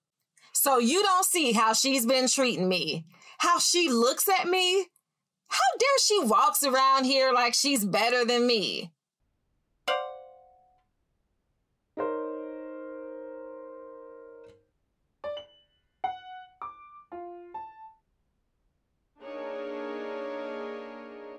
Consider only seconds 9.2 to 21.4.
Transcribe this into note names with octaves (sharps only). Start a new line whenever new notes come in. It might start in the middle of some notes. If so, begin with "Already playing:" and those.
C5 D5 F5 F#5
D#4 A#4 C5 C#5
D5
F#7
F#5
D6
F4
A5
A#3 D4 D#4 G#4 A#4 C#5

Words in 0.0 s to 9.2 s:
So you don't see how she's been treating me, how she looks at me. How dare she walks around here like she's better than me?